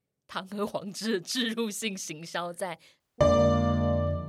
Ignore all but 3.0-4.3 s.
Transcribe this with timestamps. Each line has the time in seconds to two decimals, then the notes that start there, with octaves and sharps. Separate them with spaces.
3.21 F2 D3 F3 G#3 A#3 D5